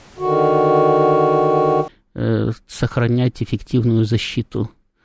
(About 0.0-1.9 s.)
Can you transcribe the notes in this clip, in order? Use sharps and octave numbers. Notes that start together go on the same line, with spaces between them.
D3 D#3 F#4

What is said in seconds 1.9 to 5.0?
э, сохранять эффективную защиту